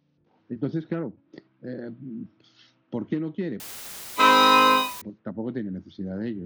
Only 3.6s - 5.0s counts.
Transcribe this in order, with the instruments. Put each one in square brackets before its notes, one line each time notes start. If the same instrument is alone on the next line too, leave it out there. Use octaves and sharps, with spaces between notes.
[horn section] D#3 G#3 C4 [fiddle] B5 D#6